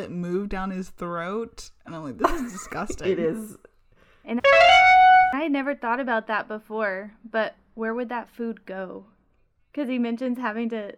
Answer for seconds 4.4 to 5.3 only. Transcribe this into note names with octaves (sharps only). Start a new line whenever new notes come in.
C#5
E5
F5
F#5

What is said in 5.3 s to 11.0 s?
I had never thought about that before, but where would that food go? Because he mentions having to